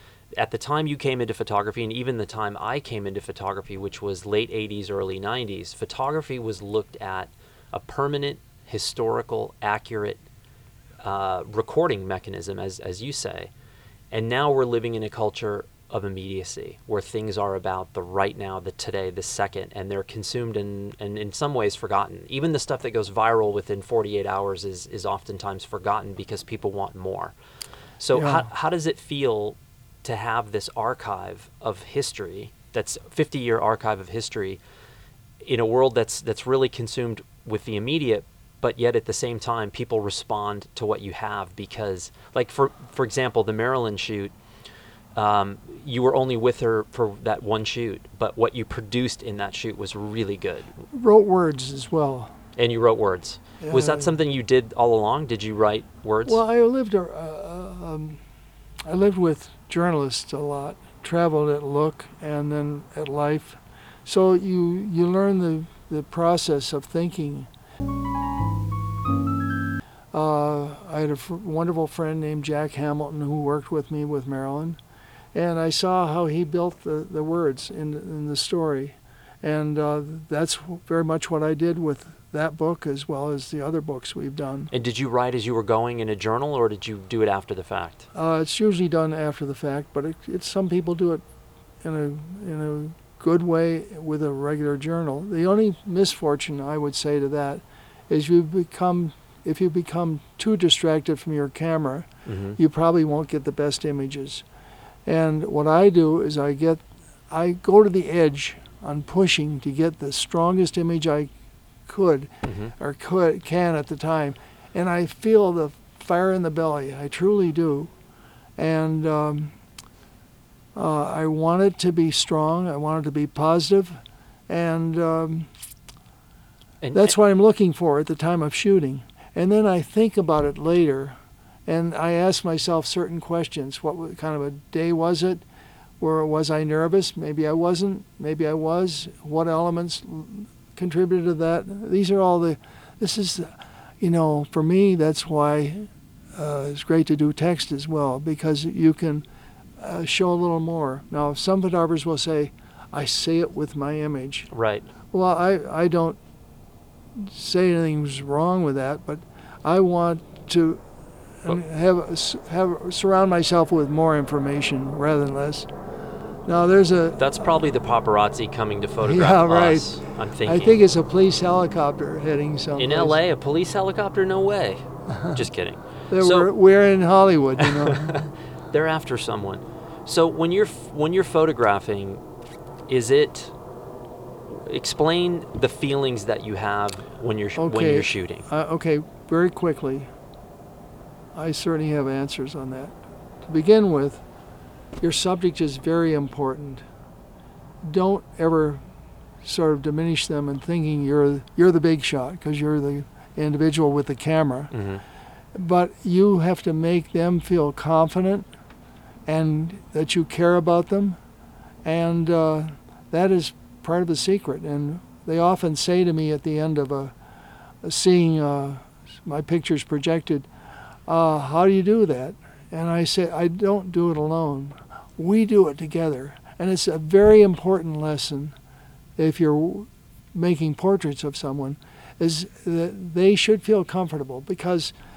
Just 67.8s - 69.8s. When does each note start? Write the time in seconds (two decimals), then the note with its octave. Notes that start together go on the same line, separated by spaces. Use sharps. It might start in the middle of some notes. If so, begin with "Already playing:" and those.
Already playing: A#1 A#2 G3 C#4
67.88 C#6
68.04 B5
68.14 G#5
68.22 A#5
68.38 G#1 G#2 E3 B5
68.71 C#6
68.98 C#6
69.04 G2 E3 A#3 C#4 D#6
69.27 E6
69.40 G#6
69.50 G6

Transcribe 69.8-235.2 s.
Uh, I had a f- wonderful friend named Jack Hamilton who worked with me with Marilyn, and I saw how he built the, the words in in the story, and uh, that's very much what I did with that book as well as the other books we've done. and did you write as you were going in a journal, or did you do it after the fact? Uh, it's usually done after the fact, but it, it's some people do it in a in a good way with a regular journal. The only misfortune I would say to that is you become if you become too distracted from your camera, hmm you probably won't get the best images. And what I do is I get I go to the edge on pushing to get the strongest image I could hmm or could can at the time, and I feel the fire in the belly. I truly do, and um, uh, I want it to be strong. I want it to be positive, and um, And that's what I'm looking for at the time of shooting. And then I think about it later, and I ask myself certain questions. What kind of a day was it? Or was I nervous? Maybe I wasn't. Maybe I was. What elements contributed to that? These are all the. This is, you know, for me, that's why uh, it's great to do text as well because you can uh, show a little more. Now, some photographers will say, "I say it with my image." right. Well, I, I don't say anything's wrong with that, but I want to have, have surround myself with more information rather than less. Now, there's a That's probably the paparazzi coming to photograph Yeah, right. us. I'm thinking. I think it's a police helicopter heading someplace. in L.A., a police helicopter? No way. Just kidding. So- we're, we're in Hollywood, you know. They're after someone. So when you're when you're photographing, is it? Explain the feelings that you have when you're sh- when you're shooting. Uh, okay, very quickly. I certainly have answers on that. To begin with, your subject is very important. Don't ever sort of diminish them in thinking you're you're the big shot because you're the individual with the camera. hmm But you have to make them feel confident and that you care about them, and uh, that is part of the secret. And they often say to me at the end of a, a seeing uh, my pictures projected, uh, "How do you do that?" And I say, "I don't do it alone. We do it together." And it's a very important lesson if you're making portraits of someone, is that they should feel comfortable because